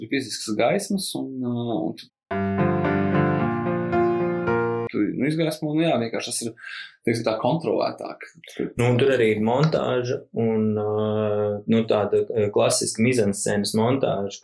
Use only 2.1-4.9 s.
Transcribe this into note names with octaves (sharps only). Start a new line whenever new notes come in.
G2
D3 F3
G2 D4
D3 F3
A#2
F3
A#2 F4
F3
A#2 A#4